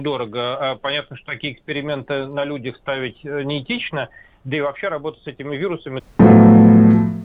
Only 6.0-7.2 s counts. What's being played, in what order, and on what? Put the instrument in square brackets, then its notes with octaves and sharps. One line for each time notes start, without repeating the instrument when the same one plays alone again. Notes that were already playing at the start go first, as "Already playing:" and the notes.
[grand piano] A2 F3 F#3 A3 B3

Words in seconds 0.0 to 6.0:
дорого. А понятно, что такие эксперименты на людях ставить неэтично– да и вообще работа с этими вирусами